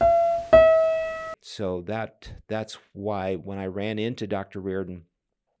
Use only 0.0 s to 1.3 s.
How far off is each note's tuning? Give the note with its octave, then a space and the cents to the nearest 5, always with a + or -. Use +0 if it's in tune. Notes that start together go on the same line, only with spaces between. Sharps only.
E5 +45
E5 -40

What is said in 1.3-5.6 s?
So that that's why when I ran into Dr. Riordan